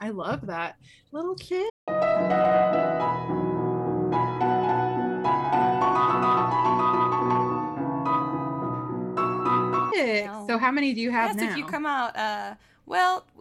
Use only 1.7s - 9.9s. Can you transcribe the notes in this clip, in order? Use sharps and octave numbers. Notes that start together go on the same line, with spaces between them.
F#1 D#5
E5
F#2 E3
D#5 F#5
F#1 D#5 F#5
F#2 E3 E5
E1 G#5 B5
E2 D#3 F#3
E1
E2 D#3 F#3
B1 G#5 B5
B2 F#3 F#5 A5
G#5
B1 F#5 A5
B2 F#3
C#2 G#5 B5
G#5
B2 F#3 F#5 A5
C#2 A5 C#6
B5 D#6
B2 F#3 C#6 E6
B5 D#6
B1 A5 C#6
G#5 B5
B2 F#3 A5 C#6
B5 D#6
B1 B5 D#6
A5 C#6
B2 F#3
A5 C#6
D#2
C#3 E3
D#2 B5 D#6
C#3 E3
B1
B2 F#3
B1 C#6 E6
B2 F#3 B5 D#6
C#6 E6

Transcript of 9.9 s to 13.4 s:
know. So how many do you have Yes, now? if you come out, uh, well,